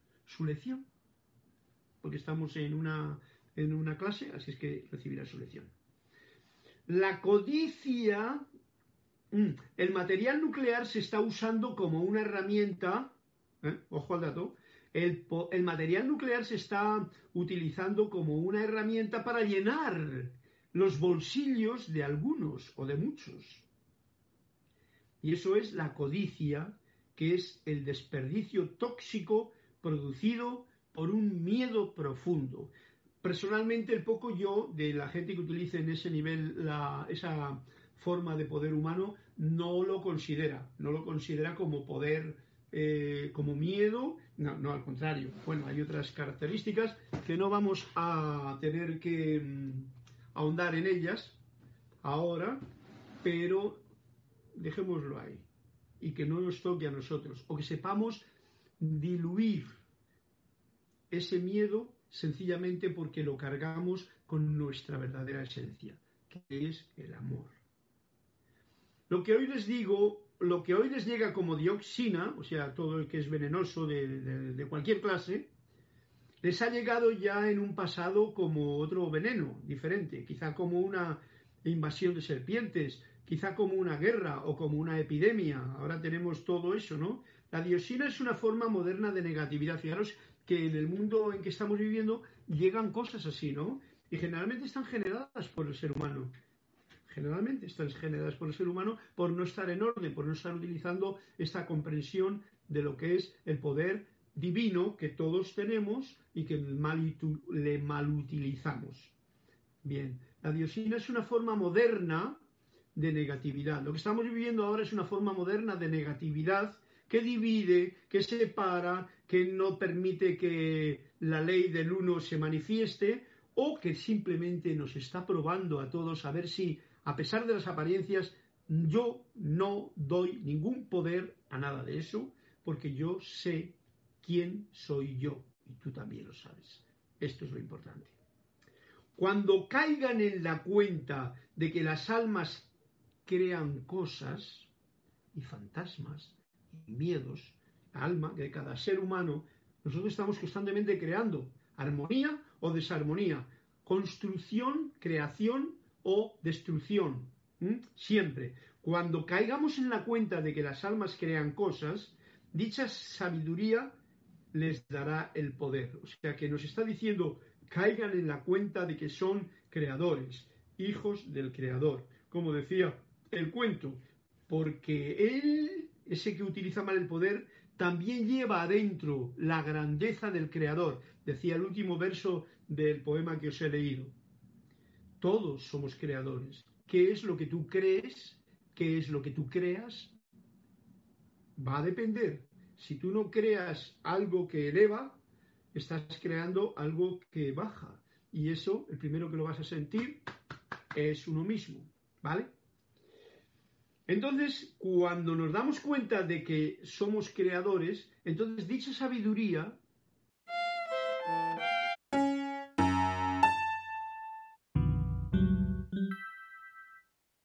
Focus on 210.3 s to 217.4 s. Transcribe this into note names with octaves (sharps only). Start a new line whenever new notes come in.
F5
C5 E5
E3 A5
F5 G5
C#4
F#2
A5
B1 F#2 B2 D3 D#3 F3
B1 E2 A2 C#3 F#3 G3
F#3 G3
E6 G6 B6